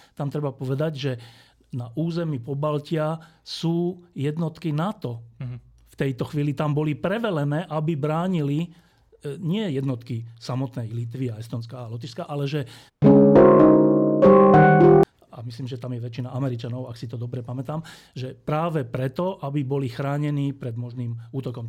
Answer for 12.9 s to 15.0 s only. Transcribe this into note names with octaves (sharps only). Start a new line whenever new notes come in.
D3 G#3 C#4
E4 F#4 A#4 C5 C#5
D#4
G3 G4 C5 C#5
D#3 F#5
F4 G4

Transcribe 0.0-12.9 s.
tam treba povedať, že na území Pobaltia sú jednotky NATO. Mm-hmm. V tejto chvíli tam boli prevelené, aby bránili e, nie jednotky samotnej Litvy a Estonska a Lotyšska, ale že